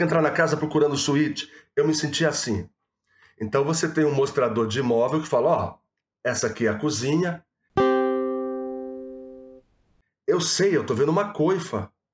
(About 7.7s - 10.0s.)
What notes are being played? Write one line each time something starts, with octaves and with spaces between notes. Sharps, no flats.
C4 G4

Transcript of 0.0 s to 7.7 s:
que entrar na casa procurando suíte. Eu me senti assim. Então você tem um mostrador de imóvel que fala: ó, essa aqui é a cozinha.